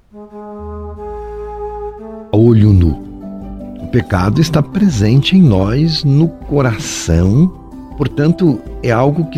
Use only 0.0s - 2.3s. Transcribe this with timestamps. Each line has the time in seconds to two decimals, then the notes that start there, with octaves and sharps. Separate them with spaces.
0.11 G#3
0.29 G#3
0.59 D#2
0.97 A1 G#4
1.97 A3